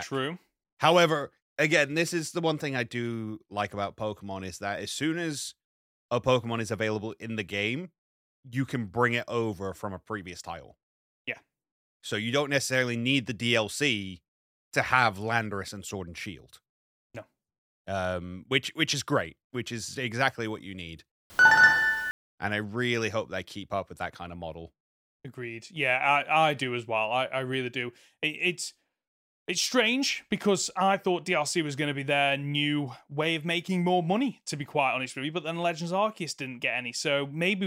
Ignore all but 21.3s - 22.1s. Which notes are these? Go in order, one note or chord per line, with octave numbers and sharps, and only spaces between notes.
F#6
A5
A6
F#6
A6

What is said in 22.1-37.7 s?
And I really hope they keep up with that kind of model. Agreed. Yeah, I, I do as well. I, I really do. It, it's it's strange because I thought DLC was going to be their new way of making more money. To be quite honest with you, but then Legends Arceus didn't get any, so maybe